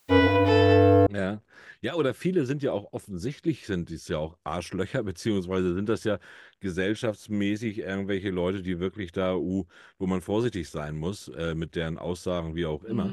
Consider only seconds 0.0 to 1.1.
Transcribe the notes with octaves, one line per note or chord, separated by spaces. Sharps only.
F#2 B4
F#2
G2
A4